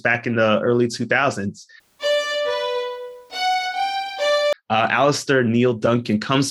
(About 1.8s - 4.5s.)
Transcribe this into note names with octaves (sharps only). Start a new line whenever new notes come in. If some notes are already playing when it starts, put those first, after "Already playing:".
D5
B4
F#5
G5
D5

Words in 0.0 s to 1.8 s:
back in the early 2000s.